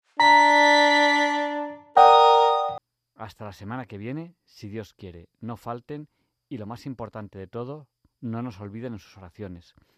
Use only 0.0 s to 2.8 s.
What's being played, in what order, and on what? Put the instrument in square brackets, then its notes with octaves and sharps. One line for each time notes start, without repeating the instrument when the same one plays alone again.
[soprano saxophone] D4 [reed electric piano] A#5 [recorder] B6
[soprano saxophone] A#4 [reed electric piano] D5 F#5 G5 [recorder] D#6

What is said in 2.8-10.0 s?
hasta la semana que viene, si Dios quiere, no falten y lo más importante de todo, no nos olviden en sus oraciones